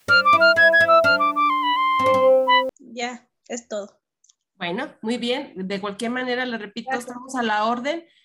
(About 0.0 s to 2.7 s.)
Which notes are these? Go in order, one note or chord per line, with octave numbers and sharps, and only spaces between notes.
D4 F6
D6
E4
F6
E4 G#6
G#6
E4
E6
D4 F6
D6
D6
C6
B5
C6
C4
D4
C4
B5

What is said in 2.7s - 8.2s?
Ya, es todo. Bueno, muy bien. De cualquier manera, le repito, estamos a la orden.